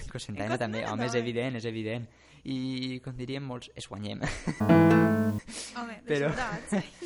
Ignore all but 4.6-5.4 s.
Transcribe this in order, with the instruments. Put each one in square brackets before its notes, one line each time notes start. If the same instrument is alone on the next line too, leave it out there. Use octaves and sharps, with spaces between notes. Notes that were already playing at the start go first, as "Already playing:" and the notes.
Already playing: [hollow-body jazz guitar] G#2 A3
[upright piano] E3
[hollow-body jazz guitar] A3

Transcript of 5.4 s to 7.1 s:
Home, però,